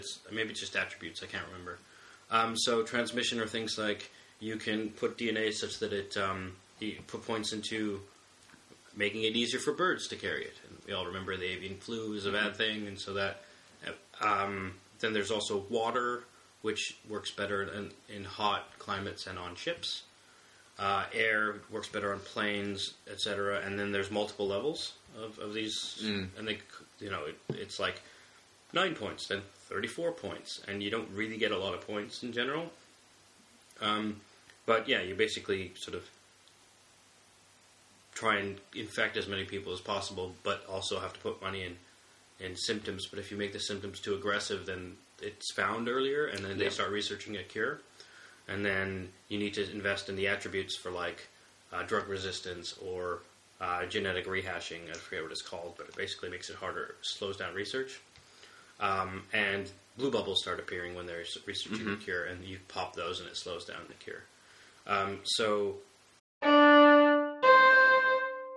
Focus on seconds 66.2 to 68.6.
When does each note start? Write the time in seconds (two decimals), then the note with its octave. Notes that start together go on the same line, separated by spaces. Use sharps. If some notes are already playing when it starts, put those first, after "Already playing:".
66.42 D4
67.43 C5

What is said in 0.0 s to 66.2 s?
it's maybe it's just attributes. I can't remember. Um, so transmission are things like you can put DNA such that it you put points into making it easier for birds to carry it. And we all remember the avian flu is a bad thing, and so that. Um, then there's also water, which works better in, in hot climates and on ships. Uh, air works better on planes, etc. And then there's multiple levels of, of these, Mm. and they, you know, it, it's like nine points, then thirty-four points, and you don't really get a lot of points in general. Um, but yeah, you basically sort of try and infect as many people as possible, but also have to put money in in symptoms. But if you make the symptoms too aggressive, then it's found earlier, and then they Yeah. start researching a cure. And then you need to invest in the attributes for like uh, drug resistance or uh, genetic rehashing. I forget what it's called, but it basically makes it harder, slows down research. Um, and blue bubbles start appearing when they're researching a cure, and you pop those, and it slows down the cure. Um, so